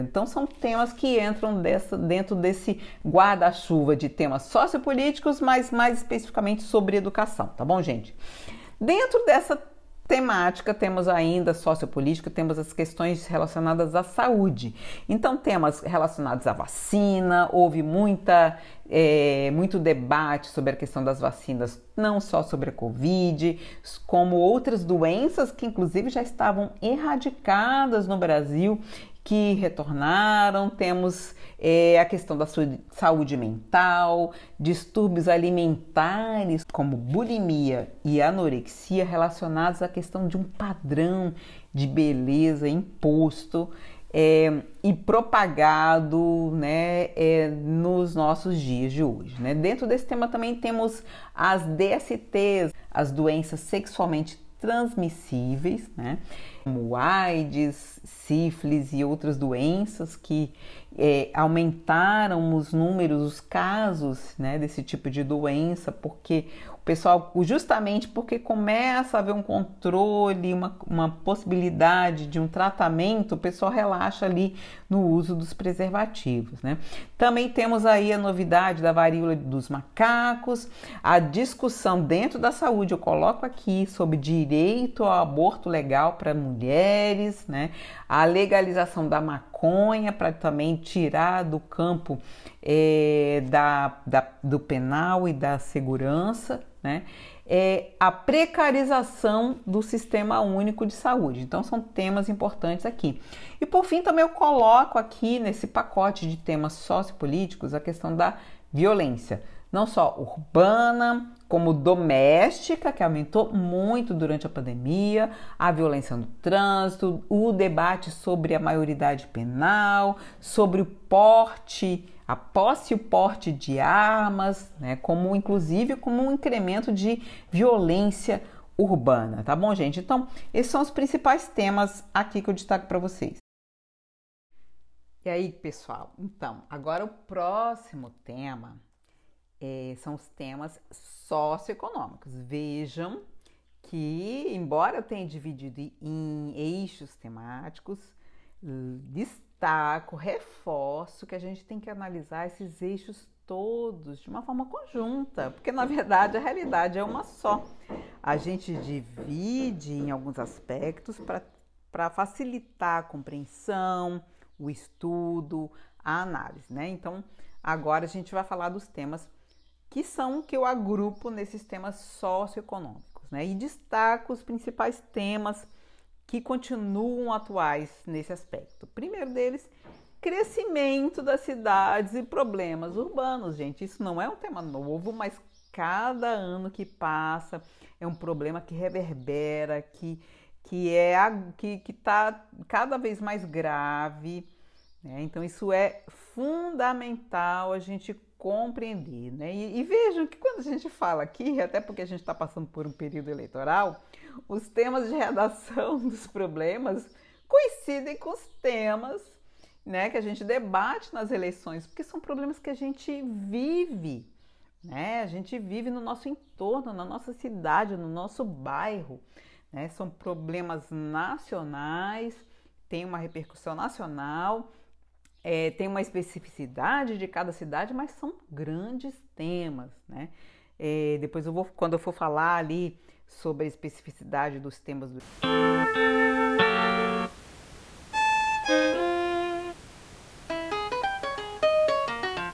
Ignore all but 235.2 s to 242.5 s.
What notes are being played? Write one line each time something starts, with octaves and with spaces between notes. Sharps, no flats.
E3 C4 A4
C4
F#3 A#3 G4
A5
D#4 C5 G#5
F4
E4
G#4
B4
G5
C#5
G#4
D#5
C#5
A#3
F#4
F3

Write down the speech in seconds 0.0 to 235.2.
Então, são temas que entram dessa, dentro desse guarda-chuva de temas sociopolíticos, mas mais especificamente sobre educação, tá bom, gente? Dentro dessa temática, temos ainda sociopolítica, temos as questões relacionadas à saúde. Então, temas relacionados à vacina, houve muita, é, muito debate sobre a questão das vacinas, não só sobre a Covid, como outras doenças que, inclusive, já estavam erradicadas no Brasil que retornaram, temos é, a questão da saúde mental, distúrbios alimentares como bulimia e anorexia relacionados à questão de um padrão de beleza imposto é, e propagado né, é, nos nossos dias de hoje. Né? Dentro desse tema também temos as DSTs, as doenças sexualmente transmissíveis, né? como AIDS, sífilis e outras doenças que é, aumentaram os números, os casos né, desse tipo de doença, porque pessoal, justamente porque começa a haver um controle, uma, uma possibilidade de um tratamento, o pessoal relaxa ali no uso dos preservativos. Né? Também temos aí a novidade da varíola dos macacos, a discussão dentro da saúde, eu coloco aqui sobre direito ao aborto legal para mulheres, né? a legalização da maconha para também tirar do campo é, da, da, do penal e da segurança, né? É a precarização do sistema único de saúde. Então, são temas importantes aqui. E por fim, também eu coloco aqui nesse pacote de temas sociopolíticos a questão da violência, não só urbana, como doméstica, que aumentou muito durante a pandemia, a violência no trânsito, o debate sobre a maioridade penal, sobre o porte, a posse e o porte de armas, né, como inclusive como um incremento de violência urbana, tá bom, gente? Então, esses são os principais temas aqui que eu destaco para vocês. E aí, pessoal? Então, agora o próximo tema é, são os temas socioeconômicos. Vejam que, embora eu tenha dividido em eixos temáticos, destaco, reforço que a gente tem que analisar esses eixos todos de uma forma conjunta, porque na verdade a realidade é uma só. A gente divide em alguns aspectos para facilitar a compreensão, o estudo, a análise, né? Então, agora a gente vai falar dos temas que são que eu agrupo nesses temas socioeconômicos, né? E destaco os principais temas que continuam atuais nesse aspecto. O primeiro deles, crescimento das cidades e problemas urbanos, gente. Isso não é um tema novo, mas cada ano que passa é um problema que reverbera, que que é que está cada vez mais grave. Né? Então isso é fundamental a gente compreender, né? E, e, vejam que quando a gente fala aqui, até porque a gente está passando por um período eleitoral, os temas de redação dos problemas coincidem com os temas né, que a gente debate nas eleições, porque são problemas que a gente vive, né? A gente vive no nosso entorno, na nossa cidade, no nosso bairro, né? São problemas nacionais, tem uma repercussão nacional é, tem uma especificidade de cada cidade, mas são grandes temas, né? É, depois eu vou, quando eu for falar ali sobre a especificidade dos temas do